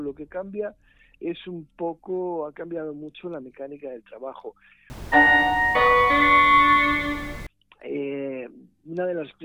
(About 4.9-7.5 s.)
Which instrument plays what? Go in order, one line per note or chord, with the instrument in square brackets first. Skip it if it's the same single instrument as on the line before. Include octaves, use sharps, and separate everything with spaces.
[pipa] D#3 D4 F#5 [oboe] A#5
[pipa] B3 D#5 [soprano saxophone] B4 [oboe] C#6
[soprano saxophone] D4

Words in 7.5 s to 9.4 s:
Eh, una de las